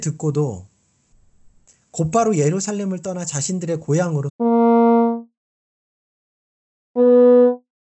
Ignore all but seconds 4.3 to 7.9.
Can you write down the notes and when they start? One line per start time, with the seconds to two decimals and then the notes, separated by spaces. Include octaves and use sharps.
4.41 A#3
6.97 B3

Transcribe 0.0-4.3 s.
듣고도 곧바로 예루살렘을 떠나 자신들의 고향으로